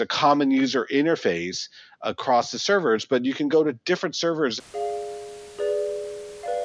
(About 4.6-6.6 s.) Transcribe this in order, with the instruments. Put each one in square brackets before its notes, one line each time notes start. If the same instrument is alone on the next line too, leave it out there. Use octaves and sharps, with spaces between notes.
[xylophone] G#4 D5 F5
G#4 B4 D5
B4 D5 F5